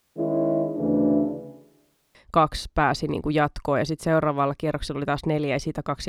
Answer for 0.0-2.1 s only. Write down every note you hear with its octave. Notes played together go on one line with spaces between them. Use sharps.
D#3 G#3 C#4 E4
D2 C#3 E3 A3 D4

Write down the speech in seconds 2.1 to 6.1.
kaksi pääsi niin kuin jatkoon ja sitten seuraavalla kierroksella oli taas neljä ja siitä kaksi